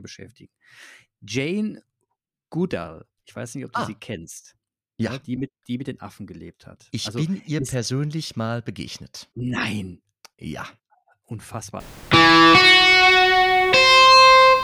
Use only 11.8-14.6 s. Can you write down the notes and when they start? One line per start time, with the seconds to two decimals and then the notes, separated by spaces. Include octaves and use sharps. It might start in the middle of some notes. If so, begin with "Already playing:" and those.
12.13 E3
12.55 F#4
13.74 C5